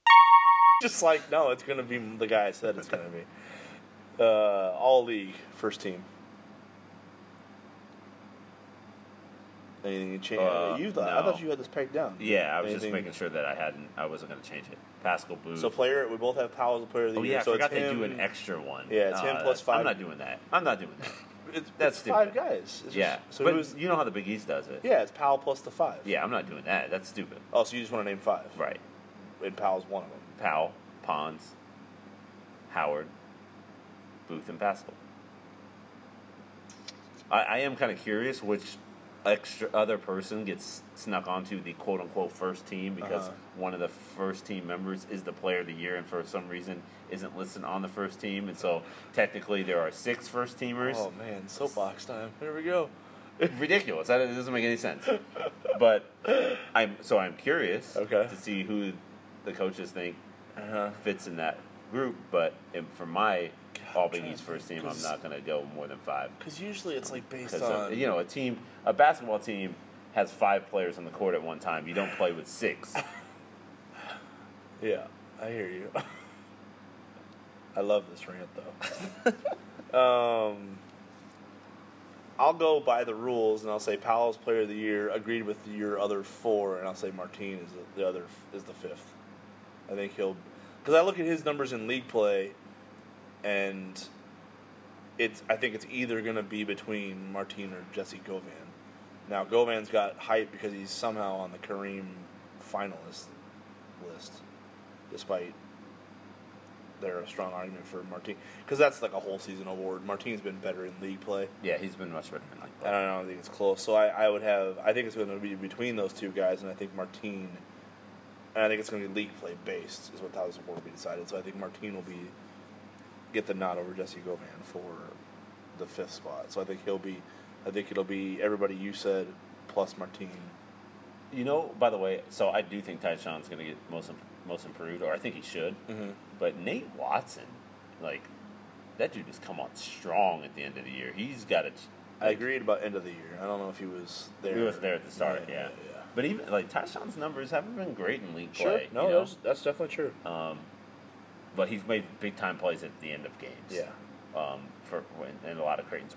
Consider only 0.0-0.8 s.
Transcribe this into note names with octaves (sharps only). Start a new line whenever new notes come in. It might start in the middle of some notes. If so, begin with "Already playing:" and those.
A#5 C#6